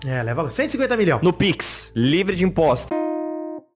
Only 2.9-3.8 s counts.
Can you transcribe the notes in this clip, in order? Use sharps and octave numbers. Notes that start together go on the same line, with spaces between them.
D#4 F4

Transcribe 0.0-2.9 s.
É, leva 150 milhões. No Pix, livre de impostos.